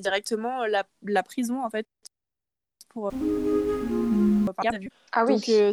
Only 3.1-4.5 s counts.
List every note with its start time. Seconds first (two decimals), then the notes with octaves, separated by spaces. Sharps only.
3.12 C4
3.21 D#4 G#4
3.43 G#4
3.51 C4
3.66 G#4
3.81 A#3
3.88 F4
4.11 G#3 F4